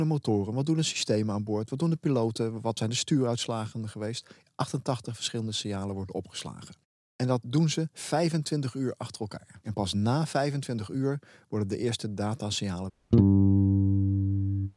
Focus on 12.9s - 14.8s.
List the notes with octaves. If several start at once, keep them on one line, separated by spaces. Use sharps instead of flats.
A#2
G2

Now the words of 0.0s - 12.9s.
motoren? Wat doen de systemen aan boord? Wat doen de piloten? Wat zijn de stuuruitslagen geweest? 88 verschillende signalen worden opgeslagen. En dat doen ze 25 uur achter elkaar. En pas na 25 uur worden de eerste datasignalen